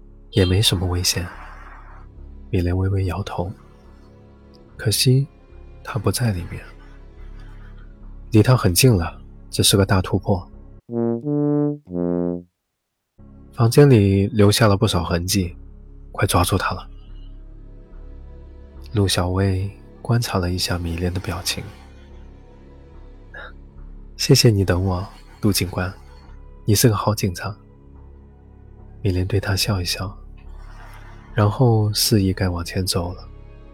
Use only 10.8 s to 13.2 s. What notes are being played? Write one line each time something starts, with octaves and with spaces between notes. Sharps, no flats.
A#2
D3
F2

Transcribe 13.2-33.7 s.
房间里留下了不少痕迹，快抓住他了。陆小薇观察了一下米莲的表情，谢谢你等我，陆警官，你是个好警察。米莲对他笑一笑，然后示意该往前走了。